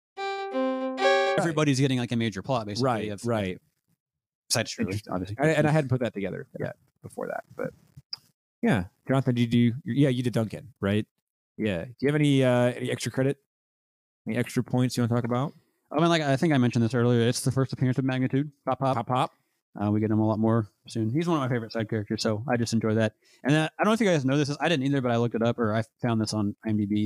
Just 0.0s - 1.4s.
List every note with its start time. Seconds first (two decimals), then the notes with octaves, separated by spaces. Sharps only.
0.18 G4
0.52 C4
0.98 G4 C#5